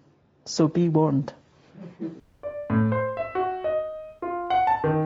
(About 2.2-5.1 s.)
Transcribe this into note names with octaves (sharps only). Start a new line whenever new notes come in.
D5
A2
C5
E5
F#4
D#5
F4
F#5
A5
D#3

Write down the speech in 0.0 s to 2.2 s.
So be warned.